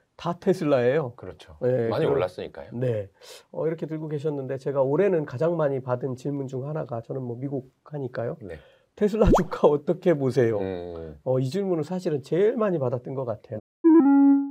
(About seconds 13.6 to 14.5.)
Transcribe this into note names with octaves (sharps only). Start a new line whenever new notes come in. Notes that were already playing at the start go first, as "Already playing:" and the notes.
E4
D#4
E4
C4
C#4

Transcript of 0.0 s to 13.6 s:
다 테슬라예요. 그렇죠. 네, 많이 그럼- 올랐으니까요. 네. 어, 이렇게 들고 계셨는데 제가 올해는 가장 많이 받은 질문 중 하나가 저는 뭐 미국 하니까요. 네. 테슬라 주가 어떻게 보세요? 음, 어, 이 질문을 사실은 제일 많이 받았던 것 같아요.